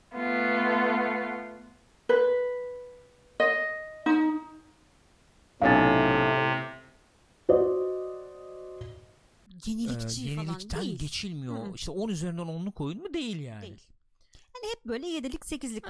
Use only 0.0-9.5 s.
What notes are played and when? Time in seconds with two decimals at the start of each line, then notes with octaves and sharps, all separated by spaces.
0.16 A3 B3 F4
2.09 B4
3.40 D#5
4.06 D#4
5.62 B1 A2 C3 C#4 F5 G#5 A6
7.49 F#4 C5 D5 D#5